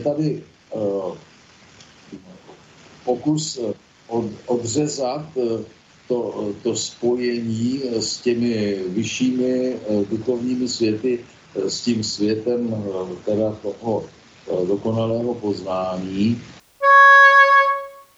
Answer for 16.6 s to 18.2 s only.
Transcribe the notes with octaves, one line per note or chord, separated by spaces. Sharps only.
C#5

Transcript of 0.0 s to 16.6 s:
tady pokus od, odřezat to, to spojení s těmi vyššími duchovními světy, s tím světem teda toho dokonalého poznání,